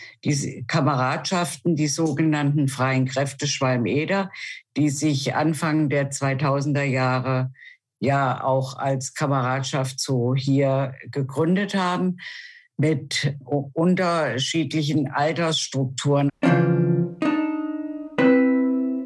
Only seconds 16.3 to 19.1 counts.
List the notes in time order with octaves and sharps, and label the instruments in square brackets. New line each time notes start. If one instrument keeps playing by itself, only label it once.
[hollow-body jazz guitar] C#3 E3 F3 C#4 D4
D4 D#4
C4 E4 B4